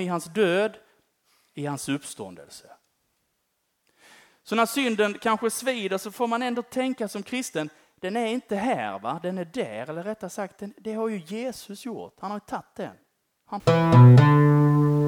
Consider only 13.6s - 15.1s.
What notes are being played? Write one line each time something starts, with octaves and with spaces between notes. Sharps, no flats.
E3
B2
D3